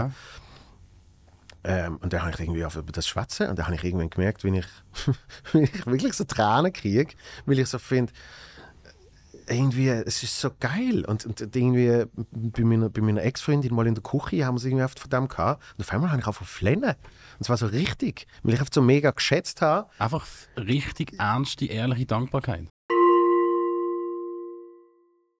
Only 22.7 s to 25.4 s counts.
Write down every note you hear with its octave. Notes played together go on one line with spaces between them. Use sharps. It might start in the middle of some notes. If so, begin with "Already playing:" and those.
F4 A#4 C6 C#6 B6